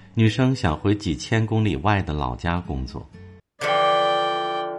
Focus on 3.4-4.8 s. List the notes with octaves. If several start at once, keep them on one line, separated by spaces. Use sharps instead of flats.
D3 E3 F3 D5 G5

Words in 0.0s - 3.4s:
女生想回几千公里外的老家工作，